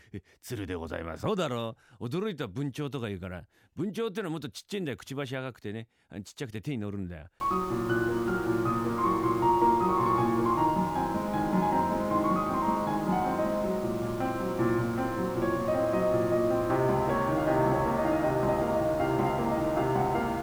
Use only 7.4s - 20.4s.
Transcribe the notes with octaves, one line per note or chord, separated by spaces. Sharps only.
C#6
F#3 D#6
A#2
A#2 F#6
A#3
F#3 F6
A#2
A#2 D#6
A#3
C6
F#3 C#6
A#2 C6
A#2 A#5
A#3 A#5
F#3 D#6
C#6
A#2 C6
C#6
A#2 G#5
A#3
C6
D#3 A#5
F#2
C4 G#5
G#3
D#3 G#5
F#2
G#5
C4 A#5
G#3
D#3 C6
C#6
F#2
D#6
C4
C6
A#5
G#3
D#3 G#5
F#2
F#5
C4
D#5
G#3
F#3
A#2
A#2
C4
F#3
A#2
A#2
C4
F#3
A#2
C#5
A#2
D#5
C4
F#3 D#5
A#2
A#2 D#5
C4
C3 D#5
C#2
A#3 C#5
D#3
F5
C3 D#5
C#2
C#5
A#3
D#5
D#3 F5
D#5
C3 D#5
C#2
D#5
A#3 F5
D#5
D#3
C3 F5
C#2
F5
A#3
D#5
D#3
C3 F5
C#2 F#5
A#3 F5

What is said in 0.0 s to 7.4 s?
鶴でございます。そうだろ。う驚いた文鳥とか言うから。文鳥ってのはもっとちっちゃいんだよ。くちばし赤くてね。ちっちゃくて手に乗るんだよ。